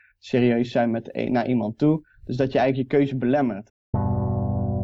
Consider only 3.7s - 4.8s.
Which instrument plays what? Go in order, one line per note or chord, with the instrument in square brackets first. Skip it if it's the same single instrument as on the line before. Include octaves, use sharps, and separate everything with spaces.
[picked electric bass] E1 G2 B2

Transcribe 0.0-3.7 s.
serieus zijn met een, naar iemand toe. Dus dat je eigenlijk je keuze belemmert.